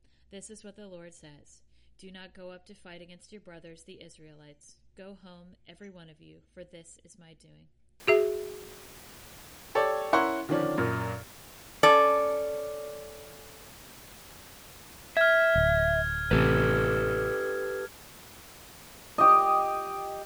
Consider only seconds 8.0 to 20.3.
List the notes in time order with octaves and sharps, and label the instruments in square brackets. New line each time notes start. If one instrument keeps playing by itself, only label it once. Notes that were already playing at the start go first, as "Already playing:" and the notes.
[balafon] F#4 G#4 E5
[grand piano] G4 A4 C#5 D5
C#4 E4 A#4 F#5 C6 C#6
D3 D#3 F3 C#4 D4
F#2 A#2
[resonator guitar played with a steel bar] C#4 A4 D5
[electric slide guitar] E5 [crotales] F6 G#6
[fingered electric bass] D1
[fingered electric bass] A1 C3 [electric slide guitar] G4 A4 B4
[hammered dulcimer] G4 D#5